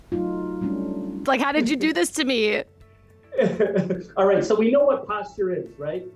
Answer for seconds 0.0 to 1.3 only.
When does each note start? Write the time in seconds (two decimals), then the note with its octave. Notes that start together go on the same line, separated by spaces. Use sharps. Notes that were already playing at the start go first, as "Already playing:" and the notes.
0.12 F#3 A3 D#4 F4
0.61 G3 A3 C#4 D4